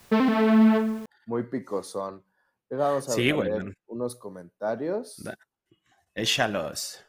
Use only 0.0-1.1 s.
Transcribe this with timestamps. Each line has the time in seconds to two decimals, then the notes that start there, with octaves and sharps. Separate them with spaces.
0.11 A3
0.20 C4
0.28 A3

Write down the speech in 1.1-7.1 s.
muy picosón. Vamos a ver unos comentarios. Échalos.